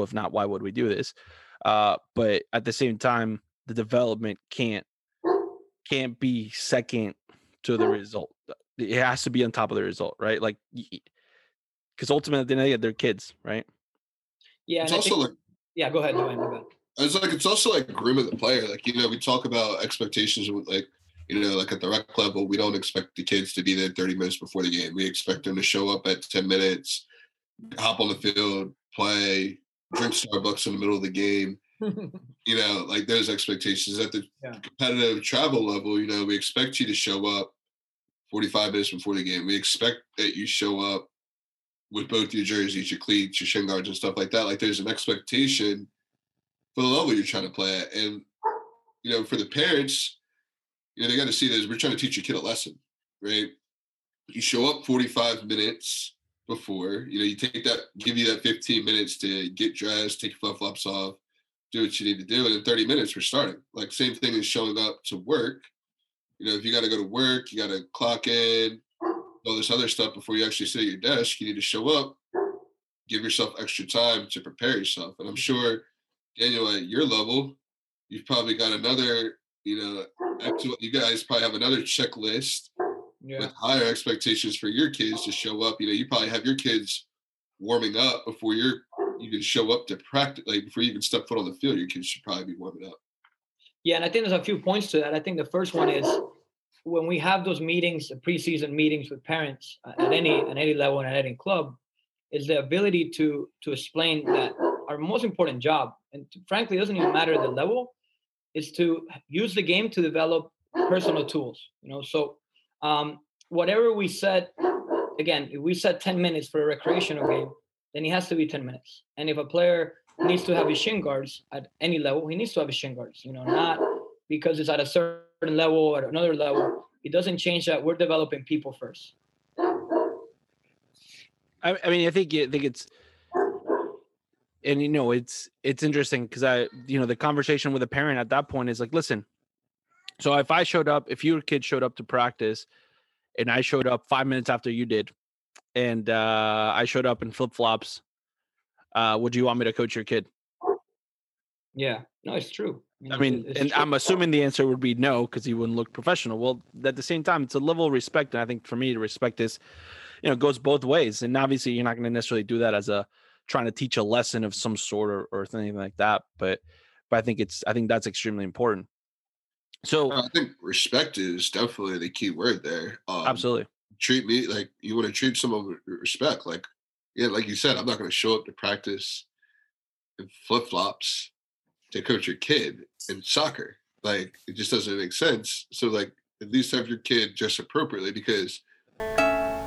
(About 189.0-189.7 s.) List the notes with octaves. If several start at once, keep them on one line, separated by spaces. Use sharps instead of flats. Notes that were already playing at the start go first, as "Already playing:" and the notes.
Already playing: A3
C#4 E5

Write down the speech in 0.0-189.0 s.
If not, why would we do this? Uh, but at the same time, the development can't can't be second to the result. It has to be on top of the result, right? Like, because ultimately, they they're kids, right? Yeah, it's also think, like yeah. Go ahead, Joanne. Go ahead. It's like it's also like grooming the player. Like you know, we talk about expectations with like you know, like at the rec level, we don't expect the kids to be there 30 minutes before the game. We expect them to show up at 10 minutes, hop on the field, play, drink Starbucks in the middle of the game. you know, like those expectations at the yeah. competitive travel level, you know, we expect you to show up 45 minutes before the game. We expect that you show up with both your jerseys, your cleats, your shin guards, and stuff like that. Like there's an expectation for the level you're trying to play at. And, you know, for the parents, you know, they got to see this. We're trying to teach your kid a lesson, right? You show up 45 minutes before, you know, you take that, give you that 15 minutes to get dressed, take your flip flops off, do what you need to do. And in 30 minutes, we're starting. Like, same thing as showing up to work. You know, if you got to go to work, you got to clock in, all this other stuff before you actually sit at your desk. You need to show up, give yourself extra time to prepare yourself. And I'm mm-hmm. sure, Daniel, at your level, you've probably got another, you know, you guys probably have another checklist yeah. with higher expectations for your kids to show up. You know, you probably have your kids warming up before you're you can show up to practice like before you can step foot on the field, your kids should probably be warming up. Yeah, and I think there's a few points to that. I think the first one is when we have those meetings, preseason meetings with parents uh, at any at any level and at any club, is the ability to to explain that our most important job, and frankly, it doesn't even matter the level, is to use the game to develop personal tools. You know, so um, whatever we set, again, if we set 10 minutes for a recreational game, then it has to be 10 minutes. And if a player needs to have his shin guards at any level, he needs to have his shin guards, you know, not because it's at a certain level or another level. It doesn't change that we're developing people first. I, I mean, I think I think it's and you know it's it's interesting because i you know the conversation with a parent at that point is like listen so if i showed up if your kid showed up to practice and i showed up five minutes after you did and uh i showed up in flip-flops uh would you want me to coach your kid yeah no it's true I mean, it's and. I'm assuming the answer would be no because he wouldn't look professional. Well, at the same time, it's a level of respect, and I think for me to respect this, you know, goes both ways. And obviously, you're not going to necessarily do that as a trying to teach a lesson of some sort or, or anything like that. But but I think it's I think that's extremely important. So I think respect is definitely the key word there. Um, absolutely. Treat me like you want to treat someone with respect. Like yeah, like you said, I'm not going to show up to practice in flip flops to coach your kid in soccer. Like it just doesn't make sense. So like at least have your kid dress appropriately because